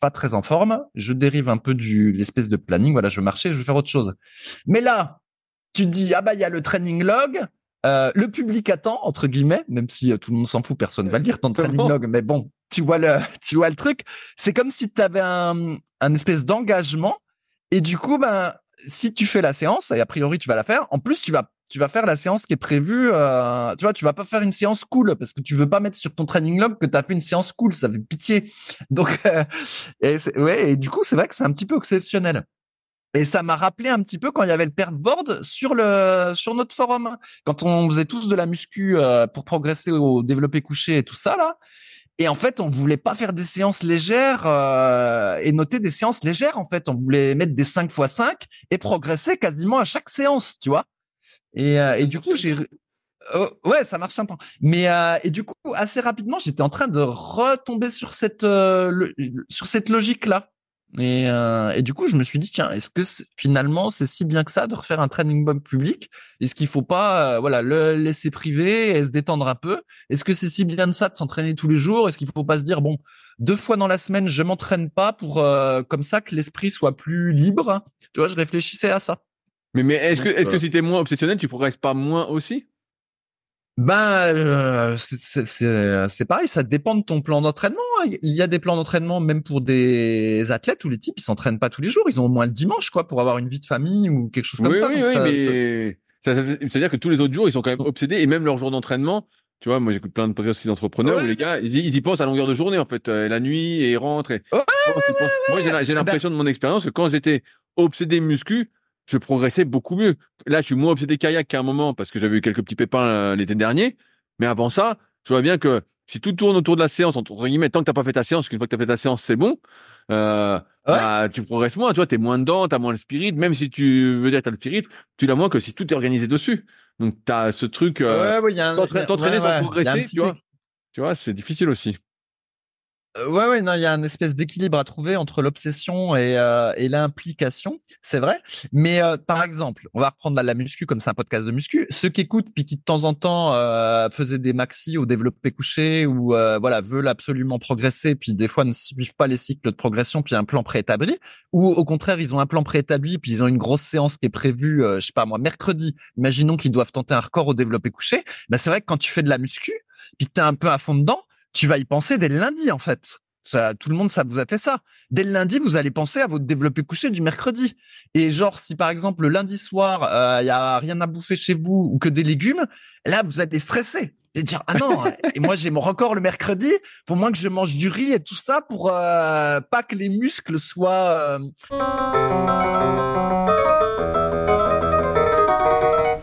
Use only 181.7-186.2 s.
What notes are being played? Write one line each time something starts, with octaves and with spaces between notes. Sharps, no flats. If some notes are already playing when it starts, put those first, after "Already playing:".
Already playing: C#4
C4
C4
C3 A4
F#3
C4 E5
F#3 F#5
E5
C3
C4
F#3
F#3
A3 D#5
C#5
D#4 D#5
A3
E2
E2 E5
E2
G#3 F#5
E5
E2
D#5
E2 E5
D#5
E2 C5
D#3 A4
A4
D#4
G#4
D#4 F#4
F#4
D#3
F#4
D#3 F#4
E5
D#3
F#5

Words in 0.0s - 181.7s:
pas très en forme, je dérive un peu du l'espèce de planning, voilà, je veux marcher, je veux faire autre chose. Mais là, tu te dis, ah bah, il y a le training log, euh, le public attend, entre guillemets, même si euh, tout le monde s'en fout, personne va le lire ton training log, mais bon, tu vois le, tu vois le truc. C'est comme si tu avais un, un espèce d'engagement et du coup, ben, si tu fais la séance, et a priori tu vas la faire, en plus tu vas tu vas faire la séance qui est prévue. Euh, tu vois, tu vas pas faire une séance cool parce que tu veux pas mettre sur ton training log que tu as fait une séance cool. Ça fait pitié. Donc, euh, et ouais, et du coup, c'est vrai que c'est un petit peu exceptionnel. Et ça m'a rappelé un petit peu quand il y avait le pert board sur le sur notre forum, quand on faisait tous de la muscu euh, pour progresser au développé couché et tout ça là. Et en fait, on voulait pas faire des séances légères et noter des séances légères. En fait, on voulait mettre des 5 x 5 et progresser quasiment à chaque séance, tu vois. Et, euh, et du coup, j'ai Oh, ouais, ça marche un temps. Mais euh, et du coup, assez rapidement, j'étais en train de retomber sur cette euh, sur cette logique là. Et, euh, et du coup, je me suis dit tiens, est-ce que finalement c'est si bien que ça de refaire un training bomb public? Est-ce qu'il faut pas voilà le laisser priver et se détendre un peu? Est-ce que c'est si bien de ça de s'entraîner tous les jours? Est-ce qu'il faut pas se dire bon deux fois dans la semaine je m'entraîne pas pour comme ça que l'esprit soit plus libre? Tu vois, je réfléchissais à ça. Mais mais est-ce que est-ce que si t'es moins obsessionnel, tu progresses pas moins aussi? Ben, euh, c'est pareil, ça dépend de ton plan d'entraînement. Il y a des plans d'entraînement même pour des athlètes où les types ils s'entraînent pas tous les jours, ils ont au moins le dimanche quoi pour avoir une vie de famille ou quelque chose comme ça. Oui, oui, mais ça... veut dire que tous les autres jours ils sont quand même obsédés et même leur jour d'entraînement. Tu vois, moi j'écoute plein de podcasts aussi d'entrepreneurs où les gars ils, y pensent à longueur de journée en fait, euh, la nuit et ils rentrent. Et... moi j'ai eh ben l'impression de mon expérience que quand j'étais obsédé muscu, je progressais beaucoup mieux. Là, je suis moins obsédé kayak qu'à un moment parce que j'avais eu quelques petits pépins euh, l'été dernier. Mais avant ça, je vois bien que si tout tourne autour de la séance, entre guillemets, tant que t'as pas fait ta séance, qu'une fois que t'as fait ta séance, c'est bon. Euh, bah, tu progresses moins, tu vois, t'es moins dedans, t'as moins le spirit. Même si tu veux dire t'as le spirit, tu l'as moins que si tout est organisé dessus. Donc t'as ce truc, euh, t'entraîner sans progresser, tu vois. Tu vois, c'est difficile aussi. Euh, ouais, ouais, non, il y a un espèce d'équilibre à trouver entre l'obsession et, euh, et l'implication, c'est vrai. Mais euh, par exemple, on va reprendre la, muscu comme c'est un podcast de muscu. Ceux qui écoutent puis qui de temps en temps euh, faisaient des maxi ou développé couché ou voilà veulent absolument progresser puis des fois ne suivent pas les cycles de progression puis un plan préétabli ou au contraire ils ont un plan préétabli puis ils ont une grosse séance qui est prévue, je sais pas moi, mercredi. Imaginons qu'ils doivent tenter un record au développé couché. Ben c'est vrai que quand tu fais de la muscu puis que t'es un peu à fond dedans tu vas y penser dès le lundi en fait. Ça, tout le monde, ça vous a fait ça. Dès le lundi, vous allez penser à votre développé couché du mercredi. Et genre, si par exemple le lundi soir, il euh, y a rien à bouffer chez vous ou que des légumes, là, vous êtes stressé et dire ah non. et moi, j'ai mon record le mercredi. Faut moins que je mange du riz et tout ça pour euh, pas que les muscles soient euh,